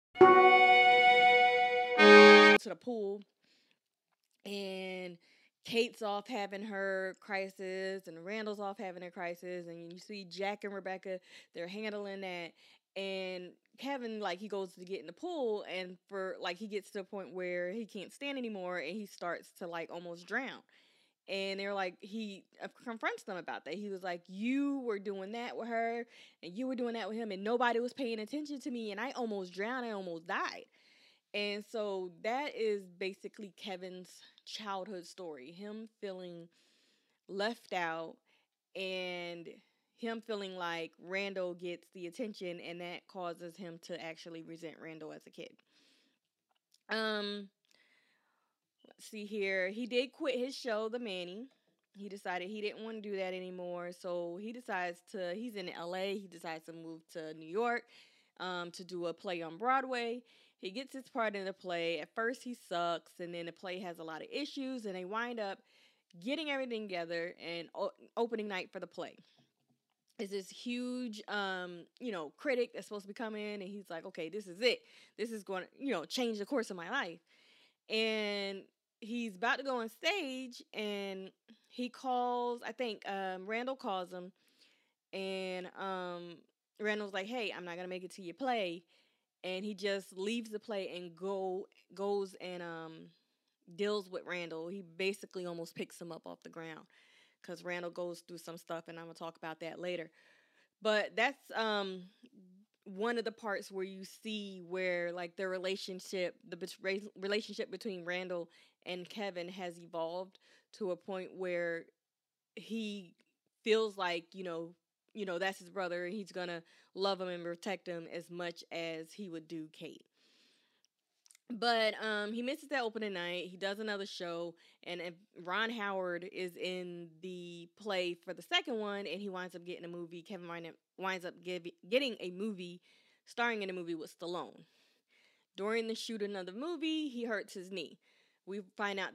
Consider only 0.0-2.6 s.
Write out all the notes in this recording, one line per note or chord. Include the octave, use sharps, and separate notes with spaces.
F#4 B4 F#5
G#3 D#4 C#5 G5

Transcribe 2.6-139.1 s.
to the pool, and Kate's off having her crisis, and Randall's off having her crisis, and you see Jack and Rebecca they're handling that, and Kevin like he goes to get in the pool, and for like he gets to a point where he can't stand anymore, and he starts to like almost drown. And they're like he uh, confronts them about that. He was like you were doing that with her and you were doing that with him and nobody was paying attention to me and i almost drowned i almost died. And so that is basically kevin's childhood story him feeling left out and him feeling like randall gets the attention and that causes him to actually resent randall as a kid um let's see here. He did quit his show, The Manny. He decided he didn't want to do that anymore. So he decides to, he's in LA. He decides to move to New York um, to do a play on Broadway. He gets his part in the play. At first, he sucks, and then the play has a lot of issues, and they wind up getting everything together and o- opening night for the play. Is this huge, um, you know, critic that's supposed to be coming and he's like, okay, this is it. This is going to, you know, change the course of my life. And he's about to go on stage and he calls i think um, randall calls him and um, randall's like hey i'm not gonna make it to your play and he just leaves the play and go goes and um, deals with randall he basically almost picks him up off the ground because randall goes through some stuff and i'm gonna talk about that later. But that's um one of the parts where you see where like the relationship the relationship between Randall and Kevin has evolved to a point where he feels like you know you know that's his brother and he's gonna love him and protect him as much as he would do Kate but um he misses that opening night he does another show and ron howard is in the play for the second one and he winds up getting a movie kevin winds up give, getting a movie starring in a movie with stallone. During the shooting of the movie he hurts his knee. We find out